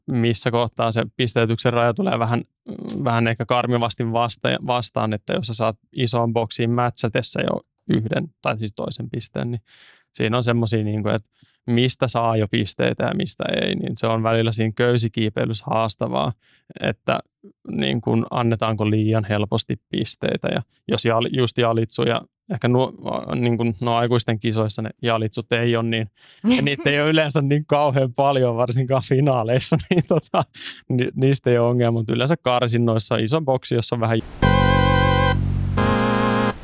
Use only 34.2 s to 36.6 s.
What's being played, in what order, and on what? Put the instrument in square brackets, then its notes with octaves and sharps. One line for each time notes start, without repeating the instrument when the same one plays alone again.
[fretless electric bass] F#1 [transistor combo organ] B4 C5 G5
[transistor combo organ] A#2 G#3 C4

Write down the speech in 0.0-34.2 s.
missä kohtaa se pisteytyksen raja tulee vähän, vähän ehkä karmivasti vasta, vastaan, että jos sä saat isoon boksiin mätsätessä jo yhden tai siis toisen pisteen, niin siinä on semmoisia, niin että mistä saa jo pisteitä ja mistä ei, niin se on välillä siinä köysikiipeilyssä haastavaa, että niin kuin annetaanko liian helposti pisteitä ja jos just jalitsu ja ehkä nuo, niin kuin, no aikuisten kisoissa ne jalitsut ei ole niin, ja niitä ei ole yleensä niin kauhean paljon, varsinkaan finaaleissa, niin tota, ni, niistä ei ole ongelma, mutta yleensä karsinnoissa iso boksi, jossa on vähän